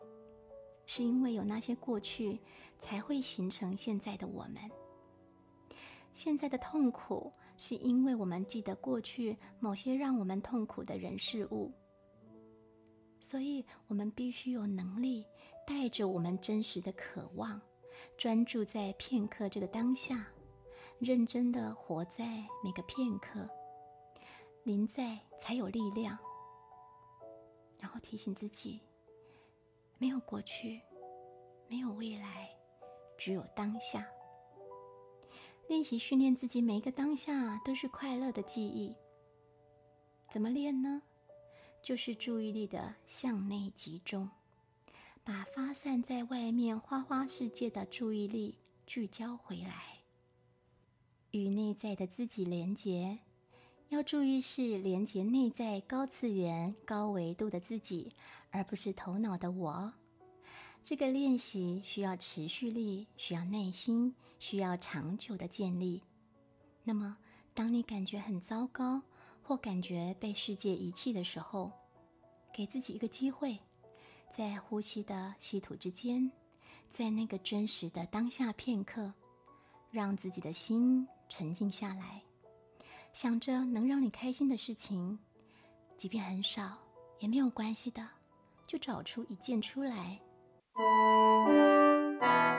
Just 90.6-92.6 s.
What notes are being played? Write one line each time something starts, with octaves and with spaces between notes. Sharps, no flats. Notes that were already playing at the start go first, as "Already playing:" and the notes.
A3 B5
D4 G4
B2 E3 B3 C#4 A5 B5